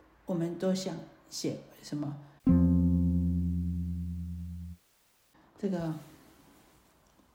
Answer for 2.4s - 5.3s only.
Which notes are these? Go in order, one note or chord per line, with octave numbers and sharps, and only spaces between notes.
E2 F3 C4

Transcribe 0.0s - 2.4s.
我们都想写什么？